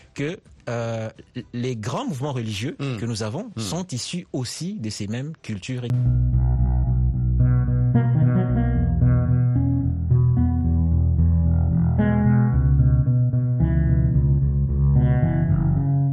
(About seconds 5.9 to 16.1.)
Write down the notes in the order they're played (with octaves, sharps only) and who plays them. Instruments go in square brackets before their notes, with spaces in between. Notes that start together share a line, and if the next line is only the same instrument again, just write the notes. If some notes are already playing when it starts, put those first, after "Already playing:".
Already playing: [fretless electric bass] B2
B1
B1
B1
B1
B1
B2
B2
B2 A#3
D#3
B2
F#3
B1
A#3
E2
B2
B2
E1 C#4
E1
B2
E2 B3
E2
E1
E2
E1
E1
B2 G#3
B2
C#2
B2
B2
B2
C#2 E3
B2
C#2
C#2
C#2
B2
F#1 E3
F#1
C#3